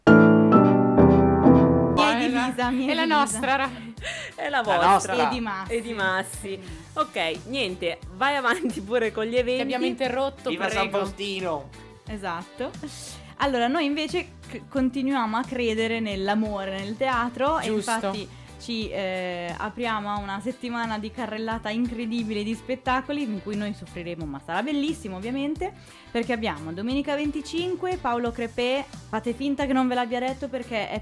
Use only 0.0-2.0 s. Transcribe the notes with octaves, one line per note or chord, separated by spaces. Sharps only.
A2 E3 A3 D4 F6
B2 G3 D4 E6
E2 C3 G3
F2 C3 E3 B3